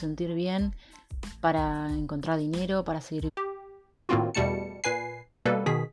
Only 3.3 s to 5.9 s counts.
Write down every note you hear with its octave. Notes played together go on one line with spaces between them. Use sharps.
G4
A2 D#3 A#3 C4 F4 F#4
E2 B2 G3 A3 A5 C#7
A#2 B4 G#5 C7
B2 G3 A#3 A4 B4
B2 D#3 G#4 B6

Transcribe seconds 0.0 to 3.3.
sentir bien para encontrar dinero, para seguir